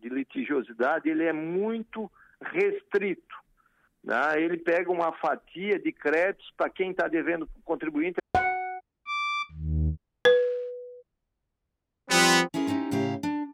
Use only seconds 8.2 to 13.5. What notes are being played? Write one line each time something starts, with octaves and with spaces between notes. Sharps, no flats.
F#5
D6
D#2
B4
F3 G3 B3 C4
C#4 E4 G#4 A#4 B4
C4 C#4 D#4 F#4 G4
A2 C#3 E4 G4 F5 A#5
D4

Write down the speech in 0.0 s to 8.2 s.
de litigiosidade ele é muito restrito. Né? Ele pega uma fatia de créditos para quem está devendo contribuinte